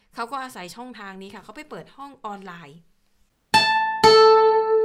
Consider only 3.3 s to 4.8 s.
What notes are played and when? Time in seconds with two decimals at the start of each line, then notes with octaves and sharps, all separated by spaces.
3.54 A5
4.04 A4